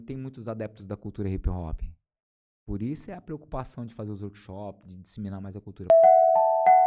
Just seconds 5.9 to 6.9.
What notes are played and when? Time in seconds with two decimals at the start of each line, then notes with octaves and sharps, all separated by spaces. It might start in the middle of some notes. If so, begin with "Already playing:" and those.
Already playing: E5
6.04 F#5
6.36 A5
6.66 F#5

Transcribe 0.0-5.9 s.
tem muitos adeptos da cultura hip hop. Por isso é a preocupação de fazer os workshops, de disseminar mais a cultura,